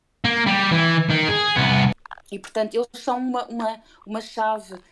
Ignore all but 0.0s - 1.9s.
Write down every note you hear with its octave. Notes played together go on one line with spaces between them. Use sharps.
A#3
G3 G4
E3
D#3
G#4
C2 B3